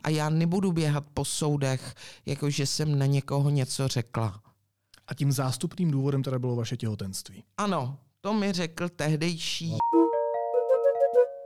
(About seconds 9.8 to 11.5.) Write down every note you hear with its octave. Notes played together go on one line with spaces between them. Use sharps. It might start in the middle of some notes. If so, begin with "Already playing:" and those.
Already playing: A#5
E4 A#4
D5
F5
A#4 B4
C5
A#4
C#5
F5
C#5
B4 C#5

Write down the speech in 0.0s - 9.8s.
a já nebudu běhat po soudech, jakože jsem na někoho něco řekla. A tím zástupným důvodem teda bylo vaše těhotenství. Ano, to mi řekl tehdejší wow.